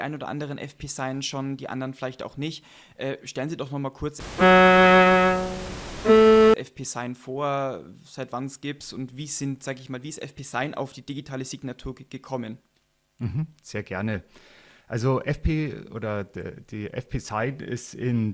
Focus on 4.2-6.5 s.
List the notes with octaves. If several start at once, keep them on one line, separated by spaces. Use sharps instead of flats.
F#3
A3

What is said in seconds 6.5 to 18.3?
FP-Sign vor, seit wann es gibt und wie sind, sage ich mal, wie ist FP-Sign auf die digitale Signatur gekommen? Mhm, sehr gerne. Also FP oder die FP Side ist in